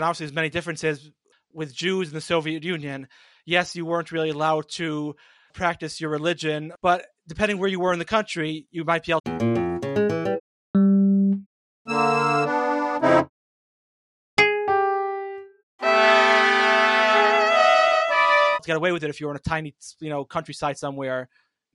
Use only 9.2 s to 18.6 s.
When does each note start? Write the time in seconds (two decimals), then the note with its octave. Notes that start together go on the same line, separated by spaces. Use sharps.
9.26 E2
9.40 A#2
9.55 F2
9.82 C#3
9.96 G#3
10.09 E3
10.25 G3
10.75 G3
11.88 D3 A#3 E6
12.45 B3 D4
13.02 F2 C#3 C4 D#4 E4
14.38 G#4
14.68 G4
15.84 A3 B3 G4 E5
16.63 E5
17.13 G#4
17.53 D#5 F#5
18.11 D5 B5 D#6